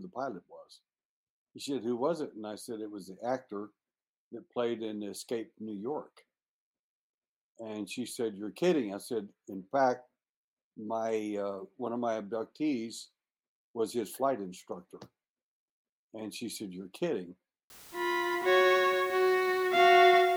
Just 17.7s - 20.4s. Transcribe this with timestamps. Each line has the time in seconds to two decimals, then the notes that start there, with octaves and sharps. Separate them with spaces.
17.95 F4 B5
18.44 F#4 C#5
19.11 F#4
19.73 F#4 F5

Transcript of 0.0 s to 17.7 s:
the pilot was." She said, "Who was it?" And I said, "It was the actor that played in Escape New York." And she said, "You're kidding." I said, "In fact, my uh, one of my abductees was his flight instructor." And she said, "You're kidding."